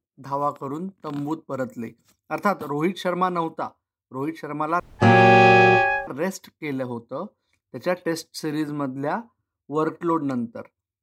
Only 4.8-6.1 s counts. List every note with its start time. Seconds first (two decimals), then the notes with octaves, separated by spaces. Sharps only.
5.02 A#2 F#3 A#3 G4 C#5 G#5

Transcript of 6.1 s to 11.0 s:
रेस्ट केलं होतं त्याच्या टेस्ट सिरीजमधल्या वर्कलोडनंतर